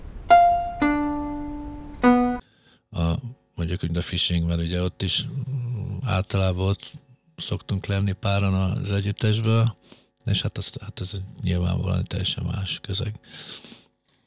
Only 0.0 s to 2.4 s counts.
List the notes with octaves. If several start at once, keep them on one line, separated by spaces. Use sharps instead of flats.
F5
D4
B3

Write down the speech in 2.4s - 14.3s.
a mondjuk úgy a fishing, mert ugye ott is általában ott szoktunk lenni páran az együttesből, és hát, az, hát ez nyilvánvalóan teljesen más közeg.